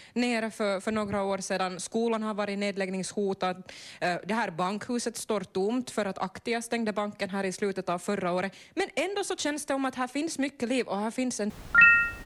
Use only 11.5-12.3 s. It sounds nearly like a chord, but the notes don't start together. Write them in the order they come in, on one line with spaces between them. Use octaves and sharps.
F6 A#6 E7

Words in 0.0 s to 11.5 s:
ner för, för några år sedan. Skolan har varit nedläggningshotad. Eh, det här bankhuset står tomt för att Aktia stängde banken här i slutet av förra året. Men ändå så känns det om att här finns mycket liv och här finns en